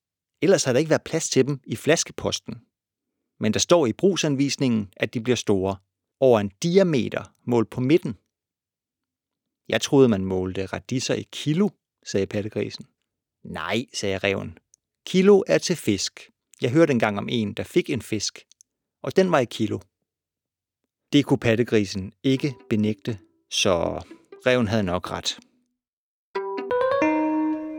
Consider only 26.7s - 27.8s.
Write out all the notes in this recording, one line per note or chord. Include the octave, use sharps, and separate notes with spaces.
B4
C5
C#5
D#4